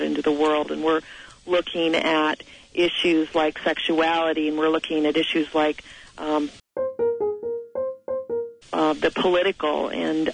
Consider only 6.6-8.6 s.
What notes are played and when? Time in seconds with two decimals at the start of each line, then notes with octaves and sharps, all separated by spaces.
6.77 C5
6.99 A#4
7.20 G#4
7.43 A#4
7.75 C5
8.08 C5
8.29 A#4